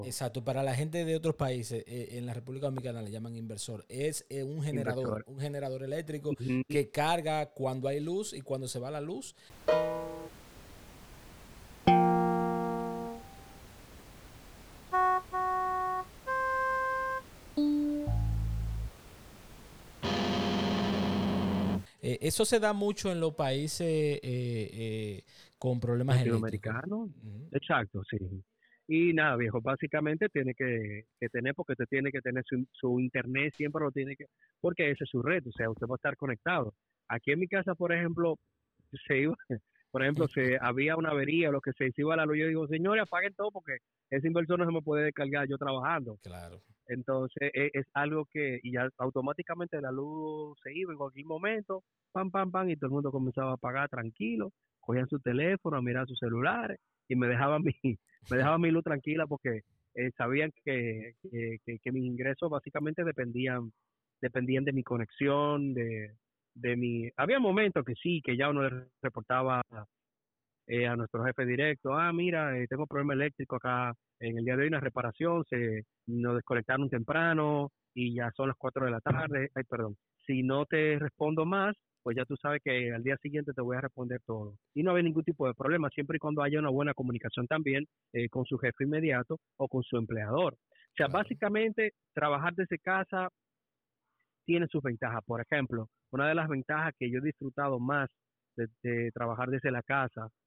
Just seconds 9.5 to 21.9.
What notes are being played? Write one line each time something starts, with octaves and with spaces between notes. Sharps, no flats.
E3 E4 A#4 B4 D#5
F3 A#3 G5
F#4
F#4
C5
D4
A1
F#2 G3 G#3 B3 F4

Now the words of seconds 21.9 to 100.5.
Eh, eso se da mucho en los países con problemas eléctricos. Exacto, sí. Y nada, viejo, básicamente tiene que, tener, porque usted tiene que tener su, su, internet, siempre lo tiene que, porque ese es su red, o sea, usted va a estar conectado. Aquí en mi casa, por ejemplo, se iba, por ejemplo, se había una avería, lo que se iba a la luz, yo digo, señores, apaguen todo porque ese inversor no se me puede descargar yo trabajando. Claro. Entonces, e, es, algo que, y ya automáticamente la luz se iba en cualquier momento, pam, pam, pam, y todo el mundo comenzaba a apagar tranquilo, cogían su teléfono, a mirar sus celulares, y me dejaban mi, me dejaban mi luz tranquila porque eh, sabían que, que, que mis ingresos básicamente dependían dependían de mi conexión, de, de mi... Había momentos que sí, que ya uno le reportaba eh, a nuestro jefe directo, ah, mira, eh, tengo problema eléctrico acá, en el día de hoy una reparación, se nos desconectaron temprano y ya son las 4 de la tarde, ay, perdón, si no te respondo más, pues ya tú sabes que al día siguiente te voy a responder todo. Y no hay ningún tipo de problema, siempre y cuando haya una buena comunicación también eh, con su jefe inmediato o con su empleador. O sea, básicamente, trabajar desde casa tiene sus ventajas. Por ejemplo, una de las ventajas que yo he disfrutado más de, trabajar desde la casa